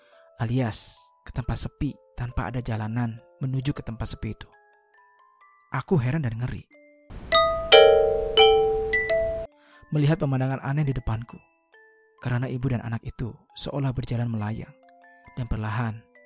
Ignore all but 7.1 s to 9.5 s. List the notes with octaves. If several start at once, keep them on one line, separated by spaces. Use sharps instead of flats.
E5 D#6
A4 A#4 C#5 D#5 G5
A4 G5 G7
B6
E5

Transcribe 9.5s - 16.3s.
melihat pemandangan aneh di depanku karena ibu dan anak itu seolah berjalan melayang dan perlahan